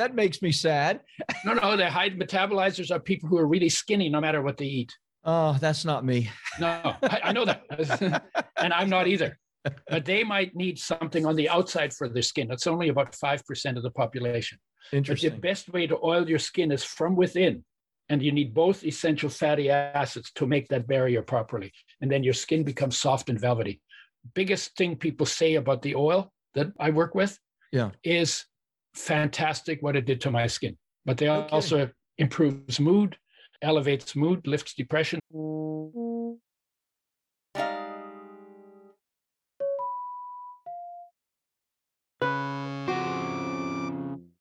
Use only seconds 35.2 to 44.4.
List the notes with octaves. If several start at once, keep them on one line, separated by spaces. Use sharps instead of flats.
D#3
A#3
G3 G#3 D#4 F5
C#5
B5
F5
C#3 B4
F2 C#3 F#4 C5 D6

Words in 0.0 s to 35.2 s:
Are, that makes me sad. no, no, the high metabolizers are people who are really skinny no matter what they eat. Oh, that's not me. no, I, I know that. and I'm not either but they might need something on the outside for their skin. That's only about 5% of the population. Interesting. But the best way to oil your skin is from within. And you need both essential fatty acids to make that barrier properly. And then your skin becomes soft and velvety. Biggest thing people say about the oil that I work with yeah. is fantastic what it did to my skin. But they okay. also improves mood, elevates mood, lifts depression.